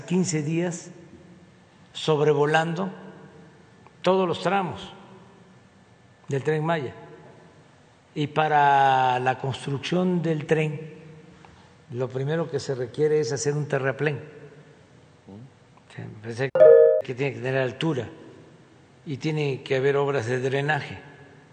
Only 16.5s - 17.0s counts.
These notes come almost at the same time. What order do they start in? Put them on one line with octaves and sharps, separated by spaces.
C5 D#5 A#4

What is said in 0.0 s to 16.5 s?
15 días sobrevolando todos los tramos del tren Maya. Y para la construcción del tren, lo primero que se requiere es hacer un terraplén. Parece